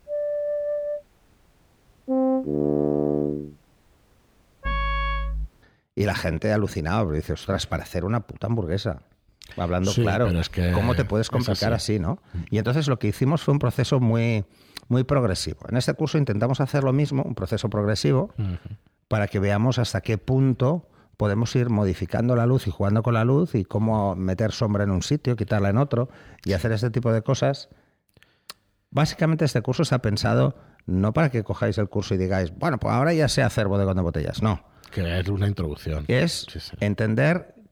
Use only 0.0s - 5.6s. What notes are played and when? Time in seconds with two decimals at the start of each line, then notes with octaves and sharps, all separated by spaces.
0.07 D5
2.09 C4
2.46 D2
4.65 G#1 C#5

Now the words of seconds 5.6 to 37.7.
y la gente alucinaba, porque dice, ostras, para hacer una puta hamburguesa. Hablando Sí, claro, pero es que ¿cómo te puedes es complicar así. así, no? Y entonces lo que hicimos fue un proceso muy, muy progresivo. En este curso intentamos hacer lo mismo, un proceso progresivo, para que veamos hasta qué punto podemos ir modificando la luz y jugando con la luz y cómo meter sombra en un sitio, quitarla en otro y hacer este tipo de cosas. Básicamente este curso está pensado no para que cojáis el curso y digáis, bueno, pues ahora ya sé hacer bodegón de botellas. No, Que es una introducción. es Sí, sí. entender